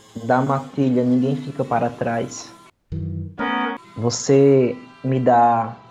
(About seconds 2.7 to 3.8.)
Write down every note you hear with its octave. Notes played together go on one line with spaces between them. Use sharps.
F#2 D#3 E3
A3 B3 C#4 A#4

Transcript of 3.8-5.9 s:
Você me dá